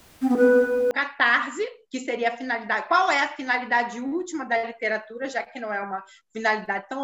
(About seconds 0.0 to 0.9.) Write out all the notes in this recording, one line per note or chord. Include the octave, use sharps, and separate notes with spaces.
C4
B3
B4